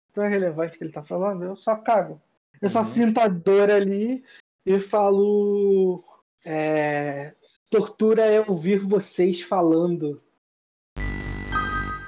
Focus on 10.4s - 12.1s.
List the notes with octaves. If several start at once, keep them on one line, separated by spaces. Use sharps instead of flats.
G1 B6
D#6 G6